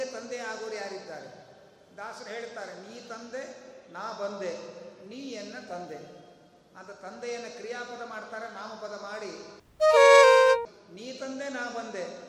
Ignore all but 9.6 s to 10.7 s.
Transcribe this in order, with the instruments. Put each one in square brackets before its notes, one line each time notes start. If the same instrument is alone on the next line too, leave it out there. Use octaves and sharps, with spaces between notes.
[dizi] D#5
[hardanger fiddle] A#4 [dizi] D#5
[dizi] C#5
C5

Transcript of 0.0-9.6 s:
ತಂದೆ ಆಗೋರು ಯಾರಿದ್ದಾರೆ? ದಾಸರು ಹೇಳ್ತಾರೆ, ನೀ ತಂದೆ, ನಾ ಬಂದೆ. ನೀ ಎನ್ನ ತಂದೆ. ಅಂತ ತಂದೆಯನ್ನು ಕ್ರಿಯಾಪದ ಮಾಡ್ತಾರೆ, ನಾಮಪದ ಮಾಡಿ,